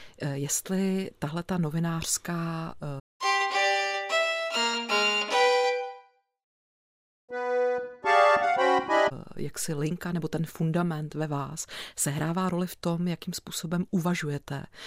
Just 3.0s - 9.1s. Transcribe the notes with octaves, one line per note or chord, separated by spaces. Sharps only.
G4 C6
G4 D5
E5
A#3 F6
G#3 F6
B4 G5
B3 B4
G4 G#4 D5 F5 A5 C#6
F5 F#5
C#4 F#4 C5 G5 B5
D4 E4 G4 D#5 G#5 B5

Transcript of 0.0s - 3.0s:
Jestli tahle ta novinářská